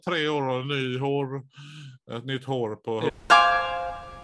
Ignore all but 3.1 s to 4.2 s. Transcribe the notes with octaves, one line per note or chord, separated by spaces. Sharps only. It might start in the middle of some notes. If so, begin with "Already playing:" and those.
C5 F5 G#5 D6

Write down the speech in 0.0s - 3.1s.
tre år och ny hår, ett nytt hår på Holding.